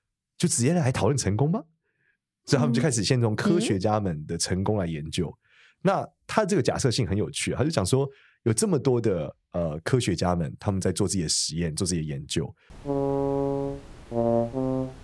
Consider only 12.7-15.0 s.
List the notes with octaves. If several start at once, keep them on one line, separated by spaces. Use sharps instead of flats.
C#3
A#2
C3